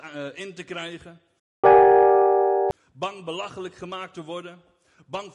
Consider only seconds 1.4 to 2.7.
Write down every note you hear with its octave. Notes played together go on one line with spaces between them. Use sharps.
G4 A#4 D5 F#5 G#5